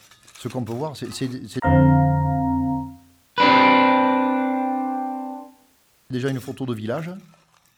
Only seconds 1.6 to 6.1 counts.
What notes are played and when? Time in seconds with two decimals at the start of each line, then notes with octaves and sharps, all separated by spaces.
1.62 F2 D3 C4 F5 A#5
3.38 C4 D4 B4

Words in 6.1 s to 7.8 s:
déjà une photo de village.